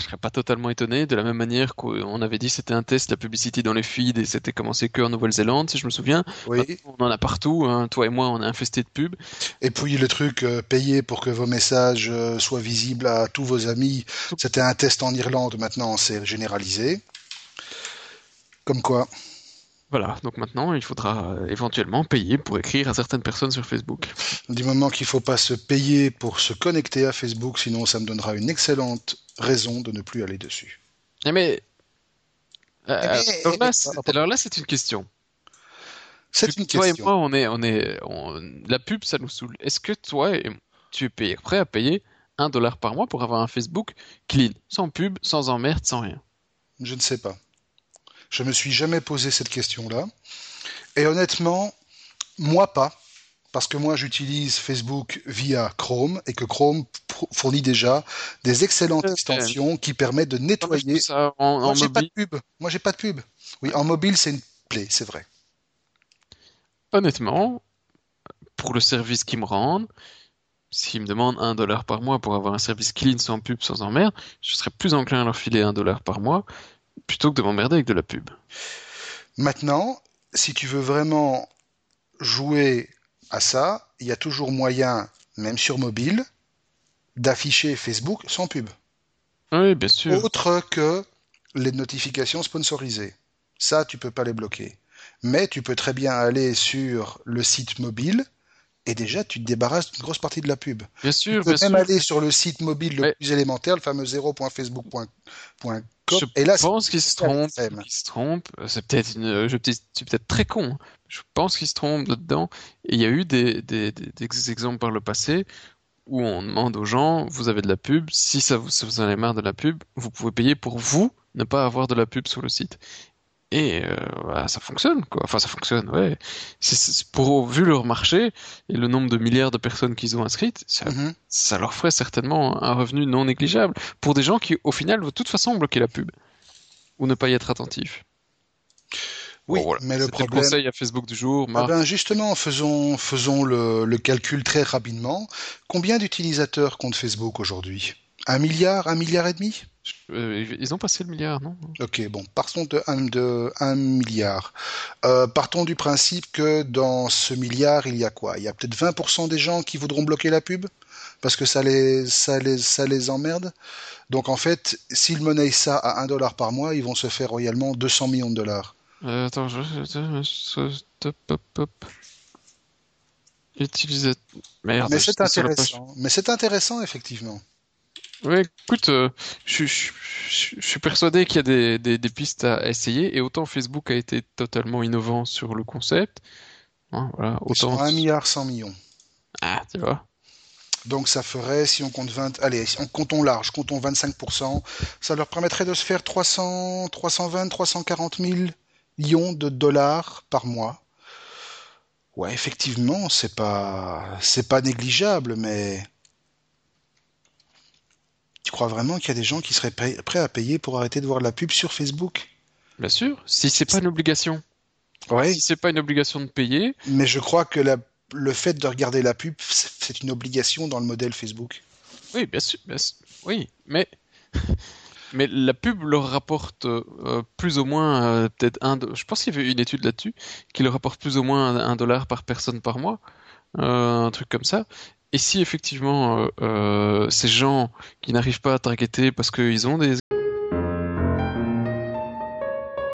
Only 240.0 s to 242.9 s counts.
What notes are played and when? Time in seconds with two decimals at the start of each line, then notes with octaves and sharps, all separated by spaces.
240.11 G#4
240.51 F2
240.97 F1
241.19 G5
241.35 A#2
241.66 D#5
241.94 A5
242.21 D#5
242.41 C#5
242.77 C#5